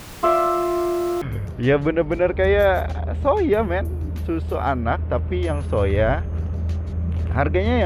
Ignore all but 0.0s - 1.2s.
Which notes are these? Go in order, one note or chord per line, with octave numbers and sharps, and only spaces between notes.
F4 D5 E5